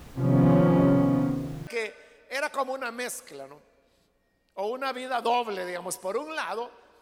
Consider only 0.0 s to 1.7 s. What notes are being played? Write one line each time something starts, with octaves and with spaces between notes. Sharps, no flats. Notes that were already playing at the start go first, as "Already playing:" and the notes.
C3 D#3 F3 B3 C#4